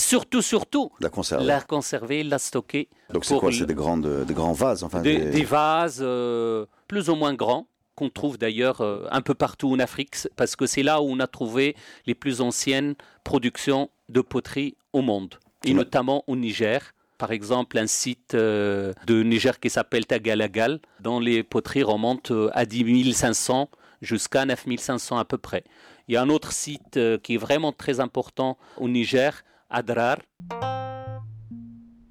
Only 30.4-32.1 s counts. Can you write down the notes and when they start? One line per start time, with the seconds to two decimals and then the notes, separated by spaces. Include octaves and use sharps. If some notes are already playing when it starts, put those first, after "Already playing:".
Already playing: F3
30.50 A#3
30.61 A2 C4
31.07 A2
31.51 A#3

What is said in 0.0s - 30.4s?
surtout, surtout, La conserve. la conserver, la stocker. Donc c'est quoi? C'est des, grandes, des grands vases enfin, des, des vases euh, plus ou moins grands qu'on trouve d'ailleurs euh, un peu partout en Afrique, parce que c'est là où on a trouvé les plus anciennes productions de poterie au monde, et notamment au Niger. Par exemple, un site euh, de Niger qui s'appelle Tagalagal, dont les poteries remontent euh, à 10 500 jusqu'à 9 500 à peu près. Il y a un autre site euh, qui est vraiment très important au Niger, Adrar,